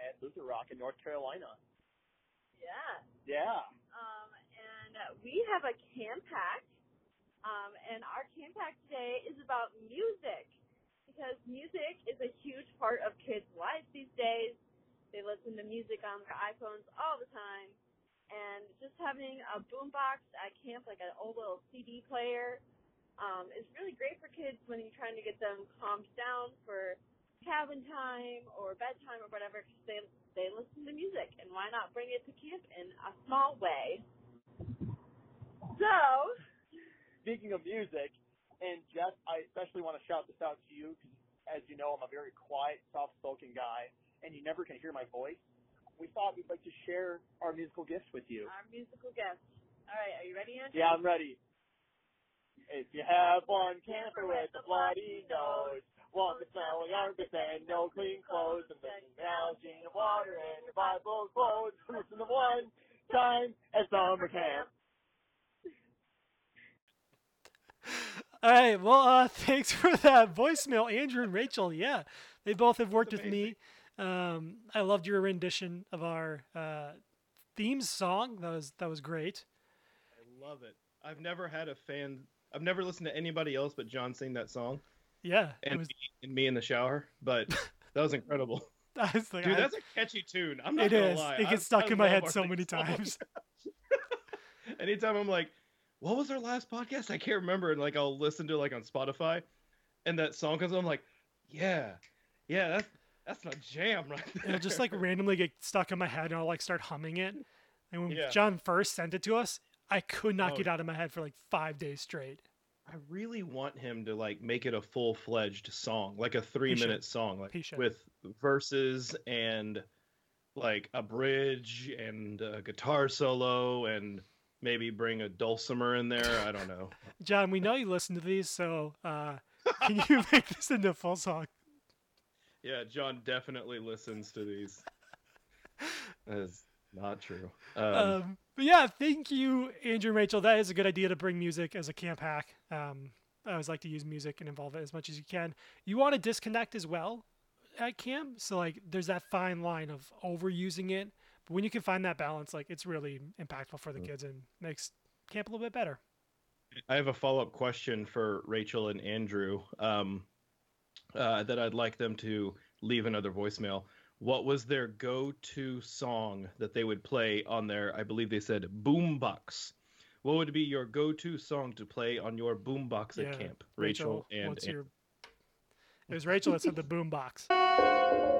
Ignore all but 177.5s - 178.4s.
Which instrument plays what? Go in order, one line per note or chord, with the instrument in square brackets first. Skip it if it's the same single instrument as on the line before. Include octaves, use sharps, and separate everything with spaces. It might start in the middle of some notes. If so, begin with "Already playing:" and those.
Already playing: [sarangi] F#4 [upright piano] F5
[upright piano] C5
C5
C#5